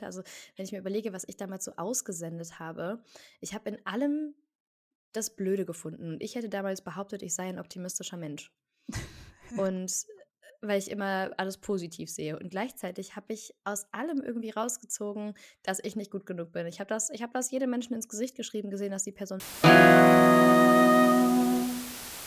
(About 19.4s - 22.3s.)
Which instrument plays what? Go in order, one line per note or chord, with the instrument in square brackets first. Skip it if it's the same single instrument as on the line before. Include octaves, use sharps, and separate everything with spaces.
[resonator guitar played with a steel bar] E3 F#3 F4 [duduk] B3 [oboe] D#5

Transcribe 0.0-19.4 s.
Also wenn ich mir überlege, was ich damals so ausgesendet habe, ich habe in allem das Blöde gefunden. Und ich hätte damals behauptet, ich sei ein optimistischer Mensch. Und weil ich immer alles positiv sehe. Und gleichzeitig habe ich aus allem irgendwie rausgezogen, dass ich nicht gut genug bin. Ich habe das, ich habe das jedem Menschen ins Gesicht geschrieben, gesehen, dass die Person